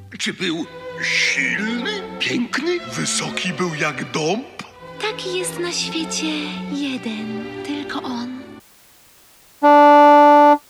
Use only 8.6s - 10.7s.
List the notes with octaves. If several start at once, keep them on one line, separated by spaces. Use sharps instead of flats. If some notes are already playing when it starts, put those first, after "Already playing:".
D4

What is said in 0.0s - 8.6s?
Czy był Silny, piękny, wysoki był jak dąb? Taki jest na świecie jeden, tylko on.